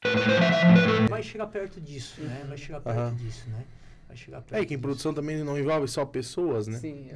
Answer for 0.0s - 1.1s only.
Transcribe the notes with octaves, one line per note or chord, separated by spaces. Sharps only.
A2 B4
B4
A2
C5
F3 E5
F3 E5
A2
B4
A2 A4